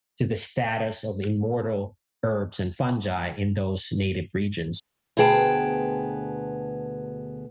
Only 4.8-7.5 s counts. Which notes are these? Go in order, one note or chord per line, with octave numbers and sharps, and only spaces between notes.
D2 B2 B3 G#4 G5 A5